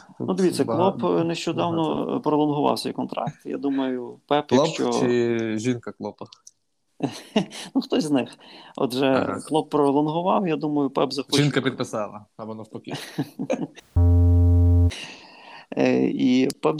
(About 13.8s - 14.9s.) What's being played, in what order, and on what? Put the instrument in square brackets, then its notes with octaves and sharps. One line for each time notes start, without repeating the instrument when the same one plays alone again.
[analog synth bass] F2